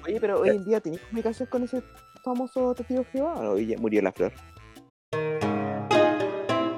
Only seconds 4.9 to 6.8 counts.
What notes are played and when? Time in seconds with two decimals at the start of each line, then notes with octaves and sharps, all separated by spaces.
5.13 D#3
5.41 G#2 C#3
5.91 D#4 F4 G#4
6.20 G3
6.49 C4 E4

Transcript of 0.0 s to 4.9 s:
Oye, pero hoy en día tenés comunicación con ese famoso testigo Jehová. ¿O ya murió la flor?